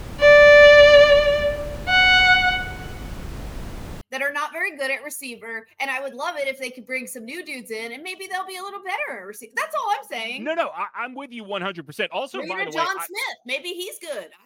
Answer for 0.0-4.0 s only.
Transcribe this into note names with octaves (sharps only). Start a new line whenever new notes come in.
D5
F#5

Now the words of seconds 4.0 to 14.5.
that are not very good at receiver. And I would love it if they could bring some new dudes in and maybe they'll be a little better at receiver. That's all I'm saying. No, no, I, am with you 100%. Also, by the John way, Smith, I, maybe he's good.